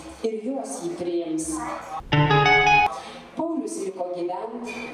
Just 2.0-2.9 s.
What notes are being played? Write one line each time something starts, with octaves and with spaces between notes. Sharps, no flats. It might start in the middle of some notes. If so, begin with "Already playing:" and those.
D3
G#4
F#5
G#5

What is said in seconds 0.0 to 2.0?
ir jos jį priims.